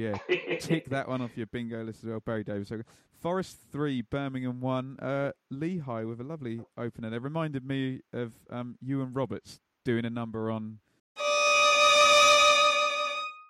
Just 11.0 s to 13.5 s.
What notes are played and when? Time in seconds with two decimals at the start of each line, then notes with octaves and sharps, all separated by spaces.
11.22 D5 D#6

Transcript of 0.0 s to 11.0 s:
Yeah, tick that one off your bingo list as well. Barry Davies. Forest three, Birmingham one. Uh, Lehigh with a lovely opener. They reminded me of um, Iwan Roberts doing a number on